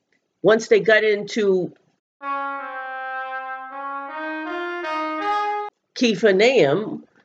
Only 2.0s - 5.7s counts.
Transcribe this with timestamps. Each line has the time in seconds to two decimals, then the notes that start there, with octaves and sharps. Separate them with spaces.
2.22 C#4
2.59 C4
3.71 C#4
4.08 D#4
4.45 F4
4.83 D#4
5.20 G#4